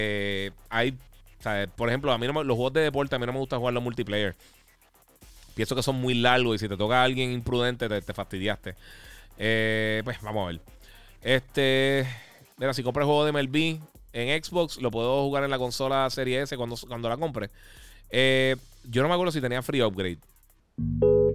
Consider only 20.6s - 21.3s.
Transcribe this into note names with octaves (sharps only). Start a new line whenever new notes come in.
A#1 G#2 D#3 A#3
G#4 B4